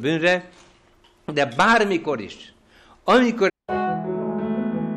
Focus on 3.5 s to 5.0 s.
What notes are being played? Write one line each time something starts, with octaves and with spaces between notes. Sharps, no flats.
G#3 F#4
E3
F#3
A3
G#3
A3
B3
E3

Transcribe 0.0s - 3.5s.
bűnre, de bármikor is, amikor